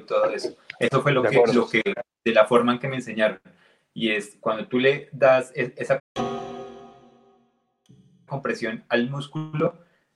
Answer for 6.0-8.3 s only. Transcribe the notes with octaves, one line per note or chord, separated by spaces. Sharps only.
A#3 B3 F4 G4 C#5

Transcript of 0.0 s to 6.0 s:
y todo eso. Eso fue lo que, lo que, de la forma en que me enseñaron. Y es cuando tú le das esa